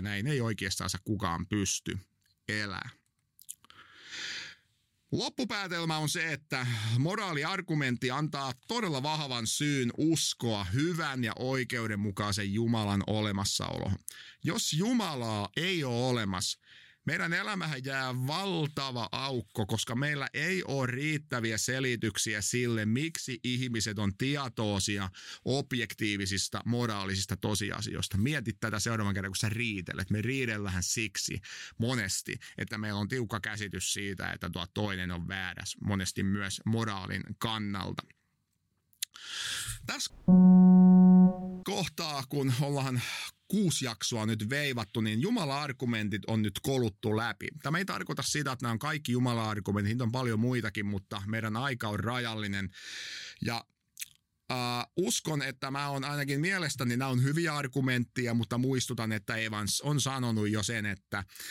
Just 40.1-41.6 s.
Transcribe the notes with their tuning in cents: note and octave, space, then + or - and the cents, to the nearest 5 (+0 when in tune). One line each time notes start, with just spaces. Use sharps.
F#3 -15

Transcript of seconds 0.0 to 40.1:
näin ei oikeastaan kukaan pysty elämään. Loppupäätelmä on se, että moraaliargumentti antaa todella vahvan syyn uskoa hyvän ja oikeudenmukaisen Jumalan olemassaolo. Jos Jumalaa ei ole olemassa, meidän elämähän jää valtava aukko, koska meillä ei ole riittäviä selityksiä sille, miksi ihmiset on tietoisia objektiivisista moraalisista tosiasioista. Mietit tätä seuraavan kerran, kun sä riitelet. Me riidellään siksi monesti, että meillä on tiukka käsitys siitä, että tuo toinen on väärässä, monesti myös moraalin kannalta. Tässä